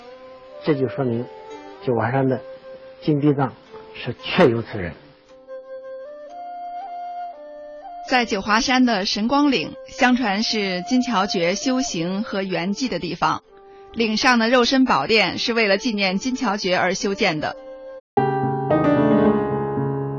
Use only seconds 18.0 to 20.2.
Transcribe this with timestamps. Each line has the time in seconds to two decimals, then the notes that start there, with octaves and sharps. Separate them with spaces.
18.17 C#3 G4
18.43 C#3
18.70 E2 D#4
18.84 D4
18.96 C#3 A3
19.11 G#3
19.17 A3
19.23 C#2 G#3
19.50 C#2
19.77 C#3